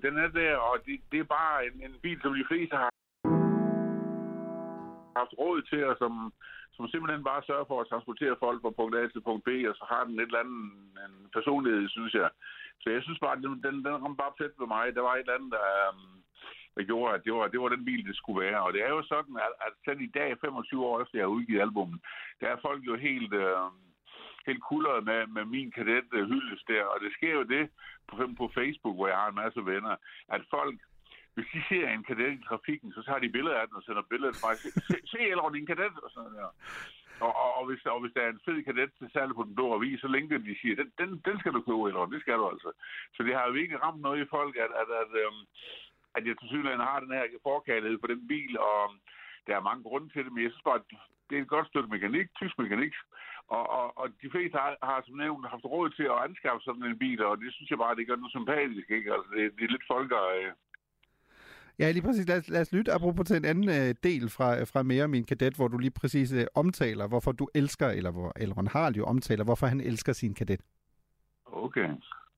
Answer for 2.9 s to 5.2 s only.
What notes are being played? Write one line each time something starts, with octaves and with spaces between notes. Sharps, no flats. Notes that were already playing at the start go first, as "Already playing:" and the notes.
E3 G3 A3 B3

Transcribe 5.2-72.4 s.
haft råd til, og som, som simpelthen bare sørger for at transportere folk fra punkt A til punkt B, og så har den et eller andet en personlighed, synes jeg. Så jeg synes bare, den, den, den ramte bare fedt ved mig. Der var et eller andet, der, øhm, der gjorde, at det var, det var den bil, det skulle være. Og det er jo sådan, at, at selv i dag, 25 år efter jeg har udgivet albummet, der er folk jo helt... Øh, helt kuldret med, med min kadet øh, hyldes der, og det sker jo det på, på Facebook, hvor jeg har en masse venner, at folk hvis de ser en kadet i trafikken, så tager de billeder af den og sender billeder til mig. Se, se, se eller din kadet, og sådan der. Og, og, og, hvis, og hvis der er en fed kadet til salg på den blå avis, så linker de siger, den, den, den skal du købe, eller det skal du altså. Så det har jo ikke ramt noget i folk, at, at, at, øhm, at jeg til synligheden har den her forkærlighed på den bil, og øhm, der er mange grunde til det, men jeg synes bare, at det er et godt stykke mekanik, tysk mekanik, og, og, og de fleste har, har som nævnt haft råd til at anskaffe sådan en bil, og det synes jeg bare, det gør noget sympatisk, ikke? Altså, det, det er lidt folkeeje. Øh, Ja, lige præcis. Lad os, lad os lytte apropos til en anden øh, del fra, fra mere min kadet, hvor du lige præcis øh, omtaler, hvorfor du elsker, eller hvor Elron Harald jo omtaler, hvorfor han elsker sin kadet. Okay.